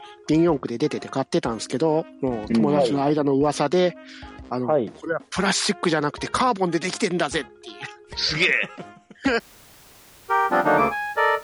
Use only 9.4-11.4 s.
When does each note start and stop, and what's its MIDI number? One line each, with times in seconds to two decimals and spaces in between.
10.30 10.47 67
10.30 10.47 70
10.51 10.60 53
10.51 10.60 55
10.51 10.60 59
10.51 10.60 60
10.51 10.60 62
10.51 10.60 65
10.65 10.77 50
10.65 10.77 51
10.65 10.77 54
10.65 10.77 58
10.65 10.77 62
10.65 10.77 63
10.77 10.88 38
10.77 10.88 49
10.77 10.88 57
10.77 10.88 58
10.77 10.88 86
10.91 11.12 80
11.17 11.35 69
11.17 11.35 70
11.17 11.35 74
11.17 11.35 75